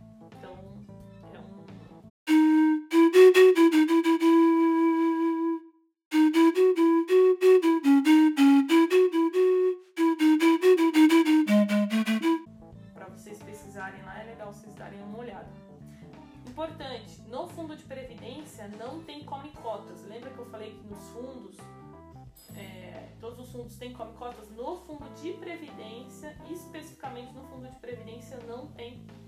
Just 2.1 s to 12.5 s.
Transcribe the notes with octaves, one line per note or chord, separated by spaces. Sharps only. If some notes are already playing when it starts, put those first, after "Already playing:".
D#4
E4
F#4
F#4
E4
D#4
E4
E4
E4
D#4
E4
F#4
E4
F#4
F#4
E4
C#4
D#4
C#4
E4
F#4
E4
F#4
E4
D#4
E4
F#4
E4
D#4
E4
D#4
G#3
G#3
A3
A3
E4